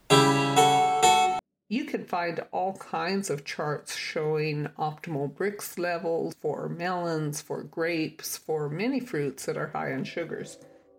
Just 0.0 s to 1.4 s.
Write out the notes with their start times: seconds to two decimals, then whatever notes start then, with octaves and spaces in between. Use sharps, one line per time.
0.10 C#3 G3 E4 G4
0.57 F#4 A4
1.03 F#4 A4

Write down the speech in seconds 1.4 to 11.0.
you can find all kinds of charts showing optimal Brix levels for melons, for grapes, for many fruits that are high in sugars.